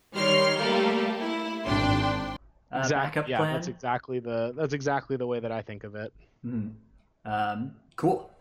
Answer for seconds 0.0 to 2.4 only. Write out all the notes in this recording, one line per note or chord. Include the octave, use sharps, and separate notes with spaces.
D#3 G3 C#5 C6 F6
G3 A3 A#3 G4 A4
E4
G#1 D4 G5 C6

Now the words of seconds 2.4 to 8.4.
uh, exactly. backup Yeah, plan. that's exactly the that's exactly the way that I think of it. Um, cool.